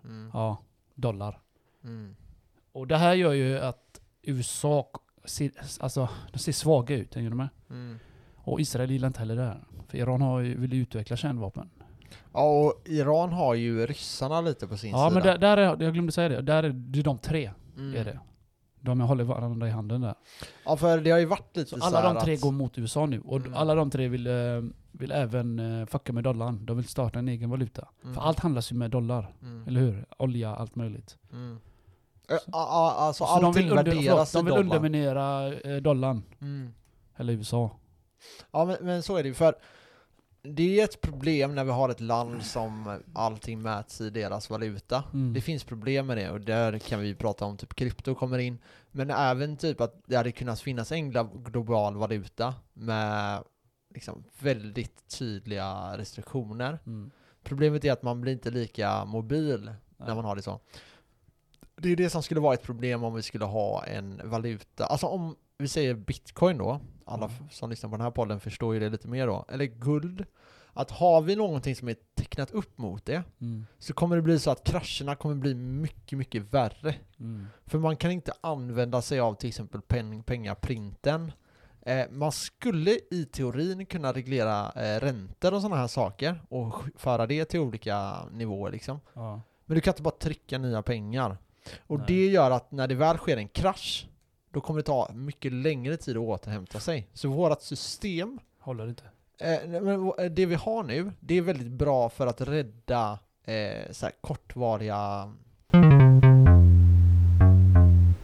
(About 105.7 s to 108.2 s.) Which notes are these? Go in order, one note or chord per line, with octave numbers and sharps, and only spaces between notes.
F3
D#3
C#3
C3
C3
F2
F#2
F2